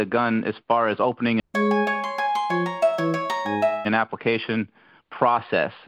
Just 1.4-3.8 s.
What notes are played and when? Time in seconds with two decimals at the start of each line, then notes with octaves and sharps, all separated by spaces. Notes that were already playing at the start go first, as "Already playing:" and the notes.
1.55 G#3 C#5
1.71 G#5
1.87 C#5
2.04 C6
2.18 G#5
2.35 C6
2.50 F3 C#5
2.66 A#5
2.82 E5
2.98 E3 C#5
3.14 C#5
3.30 A#5
3.45 G#2 G#5
3.62 E5